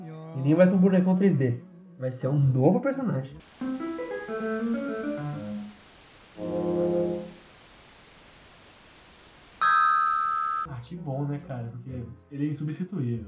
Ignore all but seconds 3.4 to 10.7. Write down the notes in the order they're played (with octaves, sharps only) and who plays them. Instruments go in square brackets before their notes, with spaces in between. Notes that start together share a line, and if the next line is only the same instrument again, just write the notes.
[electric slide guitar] C4
E4
B4
G#4
A3
A3
A#3
C#4
A3
D4
D3
G#2
[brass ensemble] E2 G#2 D#3 F3
[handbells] D#6 G6 G#6 [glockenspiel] E6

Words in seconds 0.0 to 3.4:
E nem vai ser um bonecão 3D. Vai ser um novo personagem.